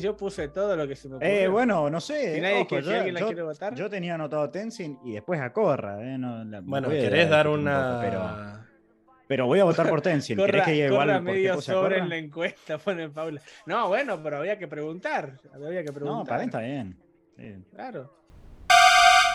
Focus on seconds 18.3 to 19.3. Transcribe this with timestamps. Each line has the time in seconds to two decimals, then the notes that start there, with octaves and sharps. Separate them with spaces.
18.70 F5 F#5 D6 D#6 G6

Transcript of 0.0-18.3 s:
yo puse todo lo que se me ocurrió. Eh, bueno, no sé. Si nadie ojo, que- si yo, alguien la yo- quiere votar. yo tenía anotado Tenzin y después a Corra. eh, no, la- Bueno, voy a ¿querés dar una. poco, pero, pero voy a votar por Tenzin. ¿Querés Corra, que diga igual corra medio sobre Corra? en la encuesta, pone Paula. No, bueno, pero había que preguntar. Había que preguntar. No, para mí está bien. Claro.